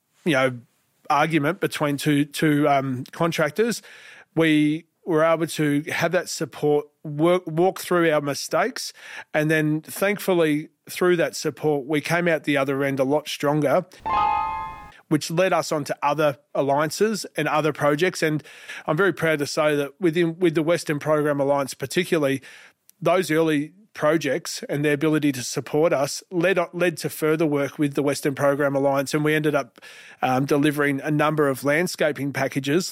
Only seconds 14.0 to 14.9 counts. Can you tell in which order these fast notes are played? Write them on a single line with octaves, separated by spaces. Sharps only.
A5 C6 G#5 D#6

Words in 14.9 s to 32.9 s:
which led us onto other alliances and other projects. And I'm very proud to say that within with the Western Program Alliance, particularly, those early projects and their ability to support us led led to further work with the Western Program Alliance, and we ended up um, delivering a number of landscaping packages.